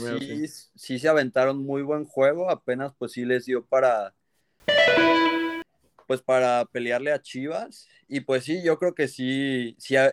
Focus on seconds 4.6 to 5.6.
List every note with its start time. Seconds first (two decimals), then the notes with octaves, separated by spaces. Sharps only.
4.69 D5
4.78 E5
4.88 B4
4.97 E4